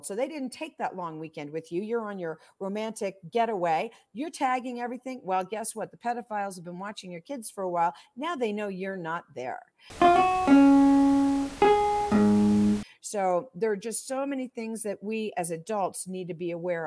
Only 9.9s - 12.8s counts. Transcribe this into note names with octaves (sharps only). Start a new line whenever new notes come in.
F4
F#4
C#4
G#4
G#2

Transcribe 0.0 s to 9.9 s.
So they didn't take that long weekend with you. You're on your romantic getaway. You're tagging everything. Well, guess what? The pedophiles have been watching your kids for a while. Now they know you're not there.